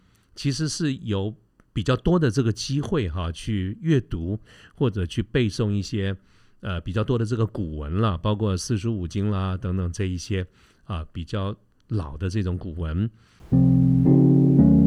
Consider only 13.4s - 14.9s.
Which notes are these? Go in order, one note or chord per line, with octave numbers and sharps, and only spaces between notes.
C#2 C3 F3 C4
C#3 F3 C4 D#4 F#4
D#2 D#3 F#3 A3 C#4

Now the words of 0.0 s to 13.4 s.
其实是有比较多的这个机会哈，去阅读或者去背诵一些呃比较多的这个古文了，包括四书五经啦等等这一些啊比较老的这种古文。